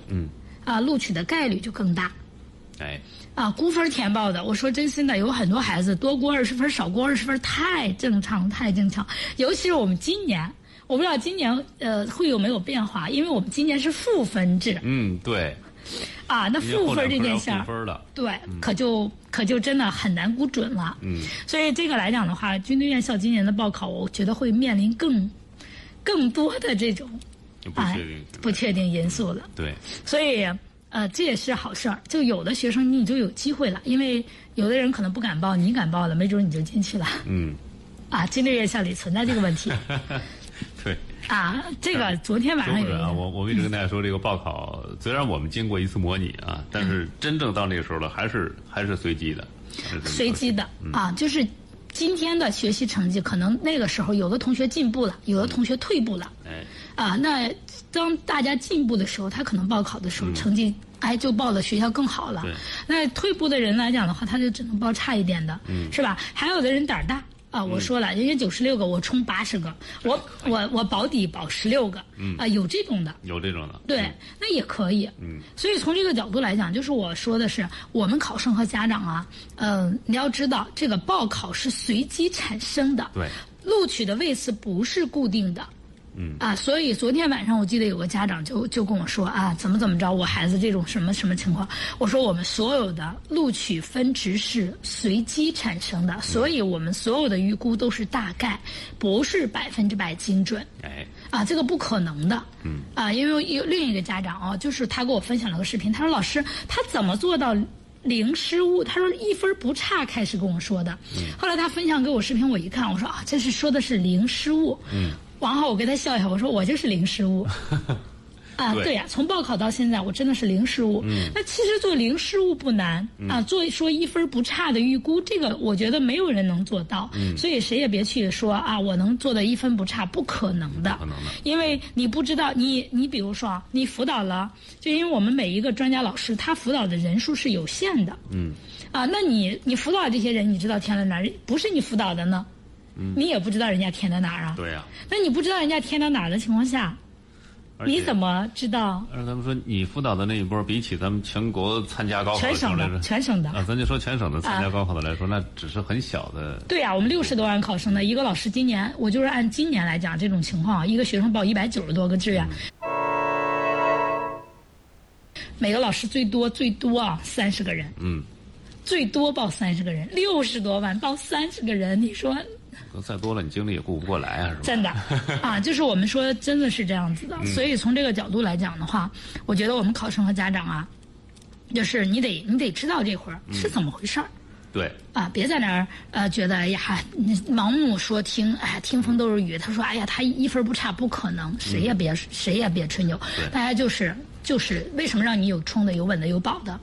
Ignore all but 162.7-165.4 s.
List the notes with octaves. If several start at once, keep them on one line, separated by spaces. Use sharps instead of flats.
A#2 D3 C#5 E5 A#5 B5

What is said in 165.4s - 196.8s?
每个老师最多最多啊三十个人。嗯。最多报三十个人，六十多万报三十个人，你说？再多了，你精力也顾不过来啊，是吧？真的啊，就是我们说，真的是这样子的。所以从这个角度来讲的话，我觉得我们考生和家长啊，就是你得你得知道这会儿是怎么回事儿。对，啊，别在那儿呃觉得哎呀，你盲目说听，哎呀，听风都是雨。他说，哎呀，他一分不差，不可能，谁也别、谁也别吹牛，大家就是。就是为什么让你有冲的、有稳的、有保的？